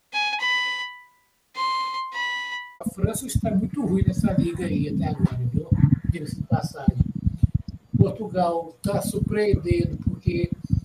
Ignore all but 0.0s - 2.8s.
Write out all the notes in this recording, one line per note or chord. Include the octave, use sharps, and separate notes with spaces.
G#5
B5
C6
B5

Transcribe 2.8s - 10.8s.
A França está muito ruim nessa liga aí até agora, viu? Diga-se de passagem. Portugal está surpreendendo porque